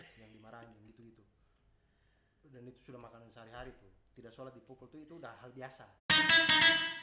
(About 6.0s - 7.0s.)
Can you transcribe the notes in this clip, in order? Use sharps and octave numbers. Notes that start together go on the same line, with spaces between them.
D#4
E4
D#4
E4